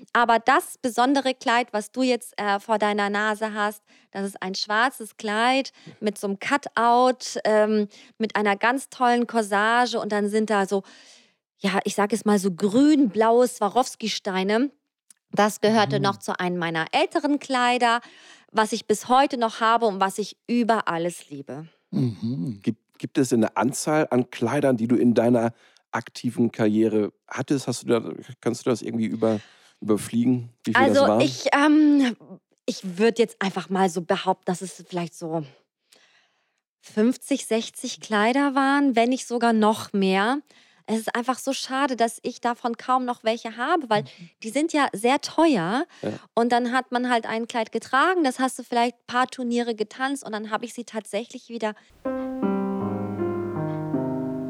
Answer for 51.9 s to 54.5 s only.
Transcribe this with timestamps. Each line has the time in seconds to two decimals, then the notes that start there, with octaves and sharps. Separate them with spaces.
52.05 C4
52.42 G3
52.80 G#2
53.18 F4
53.56 D#3
53.93 C3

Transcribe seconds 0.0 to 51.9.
Aber das besondere Kleid, was du jetzt äh, vor deiner Nase hast, das ist ein schwarzes Kleid mit so einem Cutout, ähm, mit einer ganz tollen Corsage und dann sind da so, ja, ich sage es mal so grün-blaue Swarovski-Steine. Das gehörte mhm. noch zu einem meiner älteren Kleider, was ich bis heute noch habe und was ich über alles liebe. Mhm. Gibt, gibt es eine Anzahl an Kleidern, die du in deiner aktiven Karriere hattest? Hast du da, kannst du das irgendwie über, überfliegen? Also das war? ich, ähm, ich würde jetzt einfach mal so behaupten, dass es vielleicht so 50, 60 Kleider waren, wenn nicht sogar noch mehr. Es ist einfach so schade, dass ich davon kaum noch welche habe, weil mhm. die sind ja sehr teuer. Ja. Und dann hat man halt ein Kleid getragen, das hast du vielleicht ein paar Turniere getanzt und dann habe ich sie tatsächlich wieder